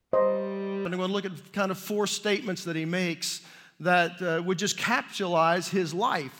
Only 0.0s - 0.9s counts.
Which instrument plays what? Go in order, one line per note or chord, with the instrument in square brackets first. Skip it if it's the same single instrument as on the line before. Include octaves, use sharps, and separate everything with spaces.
[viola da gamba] G3 [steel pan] C5 D#5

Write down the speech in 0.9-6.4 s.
And I'm going to look at kind of four statements that he makes that uh, would just capitalize his life.